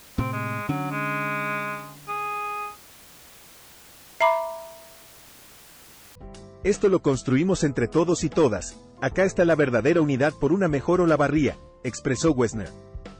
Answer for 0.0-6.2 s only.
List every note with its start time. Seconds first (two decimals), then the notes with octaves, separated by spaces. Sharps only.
0.18 A2 C3 C4
0.33 G#3
0.69 D3 F#3 C#4
0.91 G#3
2.08 G#4
4.21 E5 A#5 B5 D6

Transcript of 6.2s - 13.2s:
Esto lo construimos entre todos y todas, acá está la verdadera unidad por una mejor Olavarría, expresó Wessner.